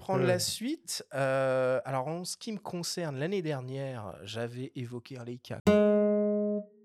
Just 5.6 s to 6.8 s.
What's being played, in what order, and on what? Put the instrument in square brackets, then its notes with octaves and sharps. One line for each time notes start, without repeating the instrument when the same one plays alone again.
[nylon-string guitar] G#3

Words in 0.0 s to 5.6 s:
prendre Ouais. la suite. Euh, alors en ce qui me concerne, l'année dernière, j'avais évoqué un Leica